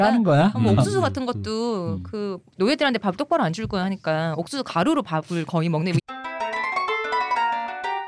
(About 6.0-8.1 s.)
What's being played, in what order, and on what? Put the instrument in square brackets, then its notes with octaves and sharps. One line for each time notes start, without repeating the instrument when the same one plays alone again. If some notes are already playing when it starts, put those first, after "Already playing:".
[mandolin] C4
E4
A3 A#5
B5
D4
C6
F#4 C#6
A4 C6
D4
B5
F#4
B5
A#3 A#5
D4
F#4
G4 A#5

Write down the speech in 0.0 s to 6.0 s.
까는 거야? 어, 뭐 음. 옥수수 같은 것도 음. 그 노예들한테 밥 똑바로 안 줄 거야 하니까 옥수수 가루로 밥을 거의 먹는 뭐.